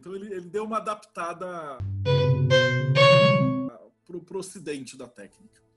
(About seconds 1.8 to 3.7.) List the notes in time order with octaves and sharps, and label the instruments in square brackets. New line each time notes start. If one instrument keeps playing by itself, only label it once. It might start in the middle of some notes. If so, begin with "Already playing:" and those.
Already playing: [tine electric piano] G2
[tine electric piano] C#3 [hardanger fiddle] B4
[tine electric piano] B2
C3
B2
[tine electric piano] B2 [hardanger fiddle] C5
[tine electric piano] C3
C#3
[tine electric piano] D#3 [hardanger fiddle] C#5
[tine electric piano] F3
G#3
G3
C4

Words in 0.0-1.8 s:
Então ele, ele deu uma adaptada